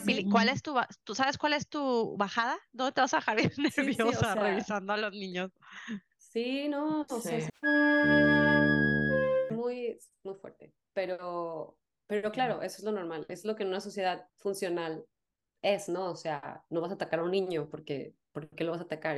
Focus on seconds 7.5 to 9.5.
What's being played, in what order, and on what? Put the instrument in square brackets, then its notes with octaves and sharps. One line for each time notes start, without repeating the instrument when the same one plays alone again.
[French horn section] D4 [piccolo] G#6
[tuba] D2
[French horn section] C5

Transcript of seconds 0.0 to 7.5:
Pili, ¿cuál es tu, tú sabes cuál es tu bajada? ¿Dónde te vas a bajar bien Sí, sí, o nerviosa sea, revisando a los niños? Sí, no, o sea, es Sí.